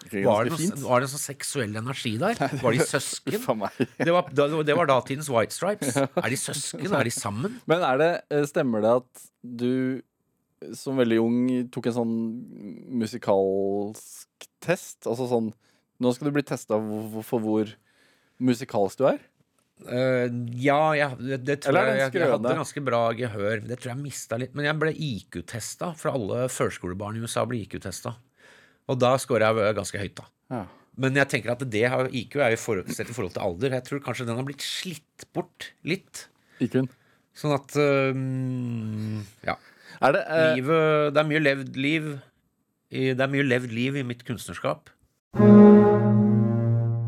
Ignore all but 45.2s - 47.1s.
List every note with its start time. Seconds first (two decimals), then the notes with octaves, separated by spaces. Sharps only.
45.36 A#2 G#3
46.18 A#2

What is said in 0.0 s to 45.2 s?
Var det, noe, var det sånn seksuell energi der? Var de søsken? Det var, det var datidens White Stripes. Er de søsken? Er de sammen? Men er det, eh, stemmer det at du som veldig ung tok en sånn musikalsk test? Altså sånn Nå skal du bli testa for hvor musikalsk du er? Eh, ja, jeg, det, tror jeg, jeg, jeg hadde ganske bra gehør. Det tror jeg mista litt. Men jeg ble IQ-testa, for alle førskolebarn i USA blir IQ-testa. Og da scorer jeg ganske høyt, da. Ja. Men jeg tenker at det har, IQ er jo forhold, sett i forhold til alder. Jeg tror kanskje den har blitt slitt bort litt. IQ-en. Sånn at øhm, Ja. Er det uh, Livet Det er mye levd liv i, Det er mye levd liv i mitt kunstnerskap.